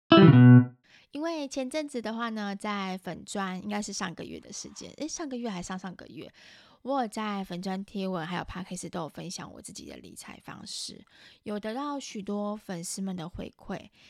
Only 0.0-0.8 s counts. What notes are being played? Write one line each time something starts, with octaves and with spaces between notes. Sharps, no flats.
E4
G3
E3
C#3
B2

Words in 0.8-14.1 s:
因为前阵子的话呢，在粉专应该是上个月的时间，诶，上个月还上上个月。我有在粉专贴文还有 Podcast 都有分享我自己的理财方式，有得到许多粉丝们的回馈。